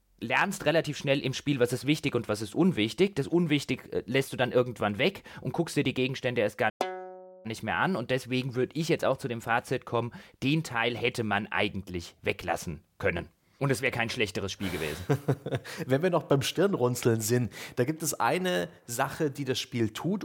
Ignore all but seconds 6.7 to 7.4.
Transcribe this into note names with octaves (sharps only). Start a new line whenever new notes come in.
F#3